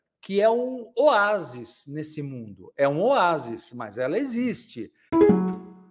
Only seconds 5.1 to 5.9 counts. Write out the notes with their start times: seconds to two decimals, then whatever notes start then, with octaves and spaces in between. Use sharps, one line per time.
5.12 E4
5.21 G#4
5.29 F#3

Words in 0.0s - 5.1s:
que é um oásis nesse mundo. É um oásis, mas ela existe.